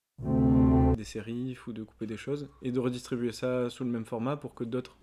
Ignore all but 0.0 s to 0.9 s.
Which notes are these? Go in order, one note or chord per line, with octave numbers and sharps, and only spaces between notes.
D2 C3 A3 C4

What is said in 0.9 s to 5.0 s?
des sérifs ou de couper des choses et de redistribuer ça sous le même format pour que d'autres